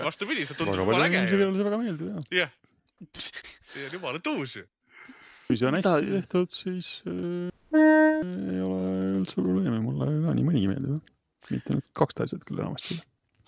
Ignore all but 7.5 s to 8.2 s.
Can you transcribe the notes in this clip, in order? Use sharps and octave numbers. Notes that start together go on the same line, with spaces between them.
D#4